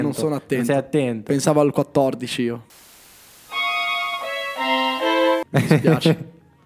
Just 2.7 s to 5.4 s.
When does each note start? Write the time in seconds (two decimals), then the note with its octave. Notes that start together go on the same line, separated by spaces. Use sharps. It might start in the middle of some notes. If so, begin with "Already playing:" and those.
3.51 F5 C#6 D#6
4.22 C#5 E5
4.57 C4 E5 A#5 C6
5.00 E4 A4 C5 A5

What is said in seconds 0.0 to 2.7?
Non sono attento. Non sei attento. Pensavo al 14 io.